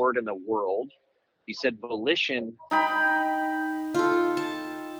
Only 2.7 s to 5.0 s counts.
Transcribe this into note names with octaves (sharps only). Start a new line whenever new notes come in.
D#4 G5 B5
F4 A4
A5